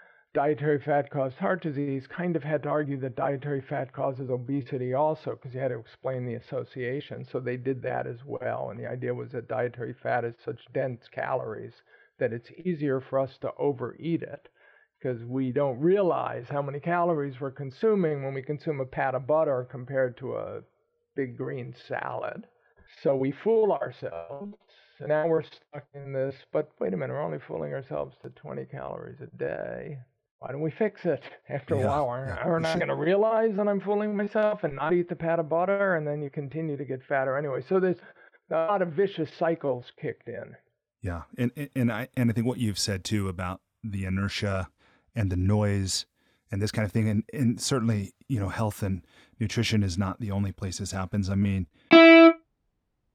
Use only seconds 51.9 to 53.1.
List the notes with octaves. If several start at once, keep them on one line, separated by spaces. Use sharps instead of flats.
E4